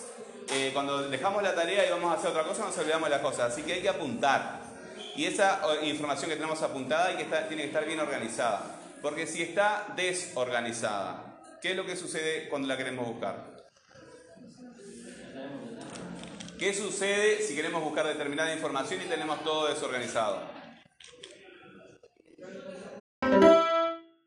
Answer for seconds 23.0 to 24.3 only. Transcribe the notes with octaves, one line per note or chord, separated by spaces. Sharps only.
C4
G3
E4